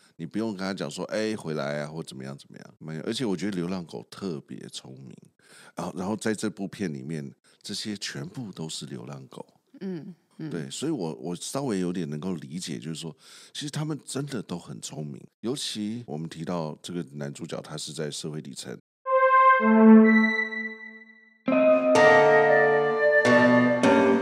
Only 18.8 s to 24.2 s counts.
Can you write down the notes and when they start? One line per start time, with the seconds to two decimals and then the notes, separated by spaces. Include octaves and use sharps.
19.05 C5
19.59 A3
20.04 B6
21.48 C4 D#5
21.95 D3 A#3 A4 D#5
22.48 D5
23.25 B2 F3
23.83 G2 A#3 C#4